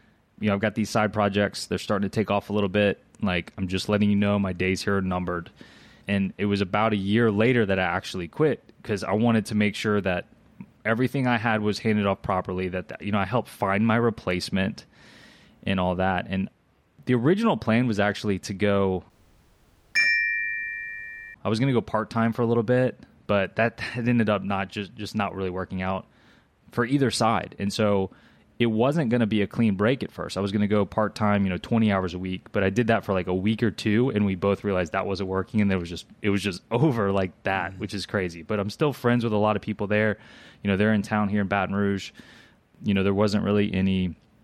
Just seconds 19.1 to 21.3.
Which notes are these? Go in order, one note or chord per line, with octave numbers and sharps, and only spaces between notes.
A6 A#6 D7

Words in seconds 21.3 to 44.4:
I was going to go part time for a little bit, but that, that ended up not just just not really working out for either side. And so it wasn't going to be a clean break at first. I was going to go part time, you know, 20 hours a week, but I did that for like a week or two and we both realized that wasn't working and there was just it was just over like that, mm-hmm. which is crazy. But I'm still friends with a lot of people there. You know, they're in town here in Baton Rouge. You know, there wasn't really any